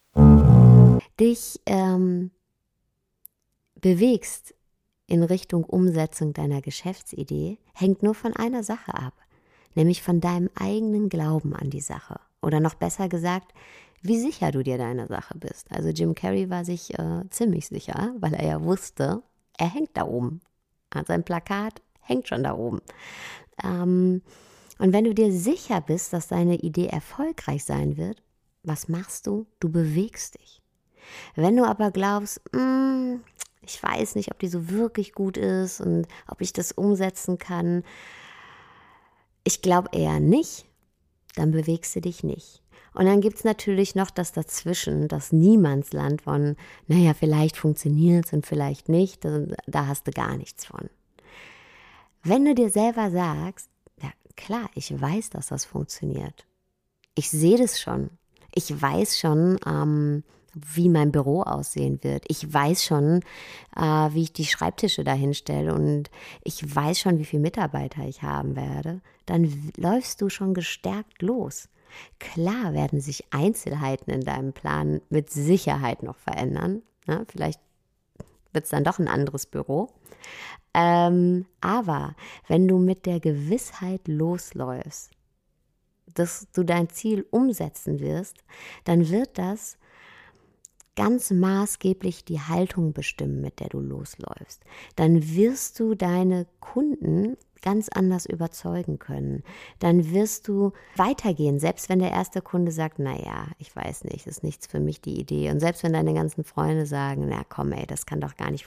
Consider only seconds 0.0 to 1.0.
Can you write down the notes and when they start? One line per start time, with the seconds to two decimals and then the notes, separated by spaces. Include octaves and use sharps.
0.16 D2
0.46 B1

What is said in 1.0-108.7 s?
dich ähm, bewegst in Richtung Umsetzung deiner Geschäftsidee, hängt nur von einer Sache ab nämlich von deinem eigenen Glauben an die Sache. Oder noch besser gesagt, wie sicher du dir deiner Sache bist. Also Jim Carrey war sich äh, ziemlich sicher, weil er ja wusste, er hängt da oben. An sein Plakat hängt schon da oben. Ähm, und wenn du dir sicher bist, dass deine Idee erfolgreich sein wird, was machst du? Du bewegst dich. Wenn du aber glaubst, mm, ich weiß nicht, ob die so wirklich gut ist und ob ich das umsetzen kann, ich glaube eher nicht, dann bewegst du dich nicht. Und dann gibt's natürlich noch das dazwischen, das Niemandsland von, naja, vielleicht funktioniert's und vielleicht nicht, da, hast du gar nichts von. Wenn du dir selber sagst, ja klar, ich weiß, dass das funktioniert. Ich sehe das schon. Ich weiß schon, ähm, wie mein Büro aussehen wird. Ich weiß schon, äh, wie ich die Schreibtische dahin stelle und ich weiß schon, wie viele Mitarbeiter ich haben werde. Dann läufst du schon gestärkt los. Klar werden sich Einzelheiten in deinem Plan mit Sicherheit noch verändern. Ne? Vielleicht wird es dann doch ein anderes Büro. Ähm, aber wenn du mit der Gewissheit losläufst, dass du dein Ziel umsetzen wirst, dann wird das ganz maßgeblich die Haltung bestimmen, mit der du losläufst. Dann wirst du deine Kunden ganz anders überzeugen können. Dann wirst du weitergehen, selbst wenn der erste Kunde sagt, na ja, ich weiß nicht, ist nichts für mich die Idee. Und selbst wenn deine ganzen Freunde sagen, na komm ey, das kann doch gar nicht